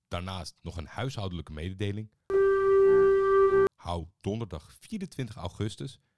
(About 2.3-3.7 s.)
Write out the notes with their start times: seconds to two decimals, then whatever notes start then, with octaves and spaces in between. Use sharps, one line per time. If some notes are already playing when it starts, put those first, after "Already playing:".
Already playing: G4
2.79 A2 F3 A#3 D4
3.46 A2 F3 A#3 D4 G4